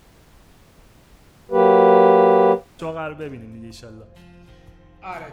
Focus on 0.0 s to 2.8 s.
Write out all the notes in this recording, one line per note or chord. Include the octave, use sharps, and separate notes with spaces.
F#3 A#3 G4 B4